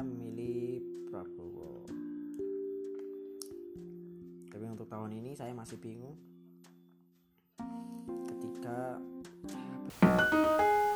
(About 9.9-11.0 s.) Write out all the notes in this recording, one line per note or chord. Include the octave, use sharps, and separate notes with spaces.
B1
F#6
D#4
D#4
G#4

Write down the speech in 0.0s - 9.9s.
memilih Prabowo. Tapi untuk tahun ini saya masih bingung. Ketika apa